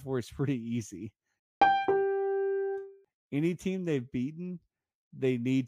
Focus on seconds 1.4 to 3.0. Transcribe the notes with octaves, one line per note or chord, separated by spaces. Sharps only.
G5
G4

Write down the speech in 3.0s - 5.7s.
Any team they've beaten they need